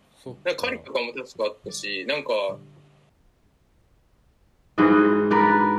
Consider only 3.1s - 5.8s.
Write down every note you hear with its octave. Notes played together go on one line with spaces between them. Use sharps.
G#2 E3 F#4 D#5
D4 F#4 A#4 B4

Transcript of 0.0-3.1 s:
そっなんかカリとかも確かあったし、なんか、